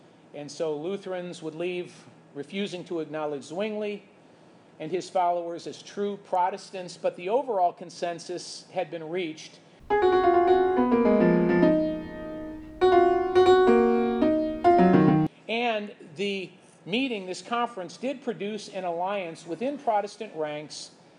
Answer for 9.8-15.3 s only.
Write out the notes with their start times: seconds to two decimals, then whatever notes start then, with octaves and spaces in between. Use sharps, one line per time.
9.90 G#4
10.02 F#4
10.12 F#4
10.23 F4
10.34 F4
10.47 F#4
10.77 B3
10.91 A#3
11.05 G#3
11.20 F3
11.49 F3
11.62 D#4
12.81 F#4
12.92 F4
13.35 F#4
13.46 F#4
13.67 A#3
14.22 D#4
14.64 F4
14.78 F#3
14.93 D#3
15.07 D#3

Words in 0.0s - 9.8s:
And so Lutherans would leave refusing to acknowledge Zwingli and his followers as true Protestants, but the overall consensus had been reached,